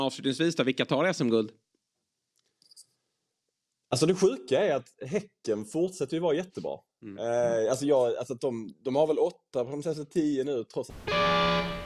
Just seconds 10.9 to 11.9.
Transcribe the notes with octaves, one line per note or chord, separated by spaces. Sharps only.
G#4 D5